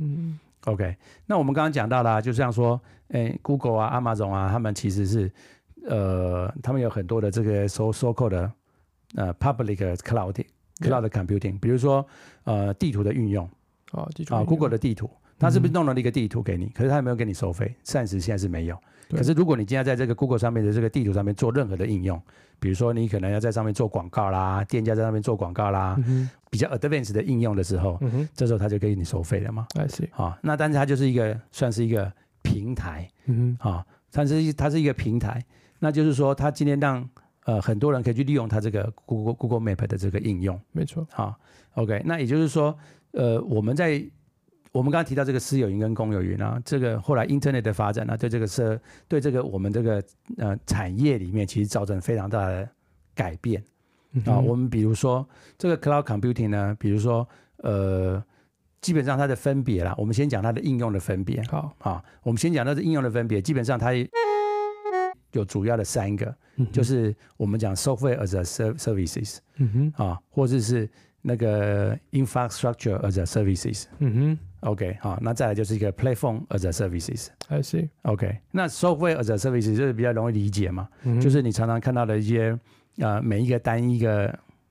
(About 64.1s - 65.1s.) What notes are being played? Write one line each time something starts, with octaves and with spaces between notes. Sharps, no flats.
A#4
G#4
G#4
F#4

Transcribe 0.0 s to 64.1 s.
嗯，OK，那我们刚刚讲到了，就像说，诶、欸，Google 啊、Amazon 啊，他们其实是，呃，他们有很多的这个 so so called 的 呃 public cloud cloud computing，比如说 呃地图的运用，啊，地图啊，Google 的地图。他是不是弄了一个地图给你？可是他有没有给你收费？暂时现在是没有。可是如果你今天在这个 Google 上面的这个地图上面做任何的应用，比如说你可能要在上面做广告啦，店家在上面做广告啦，比较 advanced 的应用的时候，这时候它就给你收费了嘛。好，那但是它就是一个算是一个平台，啊，但是它是一个平台，那就是说它今天让 呃很多人可以去利用它这个 Google Google Map 的这个应用。没错。好，OK，那也就是说，呃，我们在 我们刚刚提到这个私有云跟公有云啊，这个后来 Internet 的发展呢、啊，对这个社对这个我们这个 呃产业里面，其实造成非常大的改变啊。我们比如说这个 Cloud Computing 呢，比如说 呃，基本上它的分别啦，我们先讲它的应用的分别。好啊，我们先讲它的应用的分别，基本上它